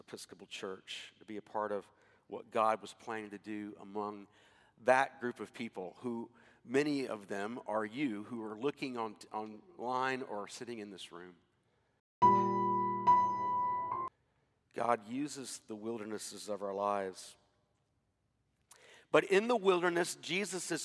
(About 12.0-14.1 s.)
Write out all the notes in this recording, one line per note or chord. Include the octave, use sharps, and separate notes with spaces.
A#2 G3 B5
B5
C6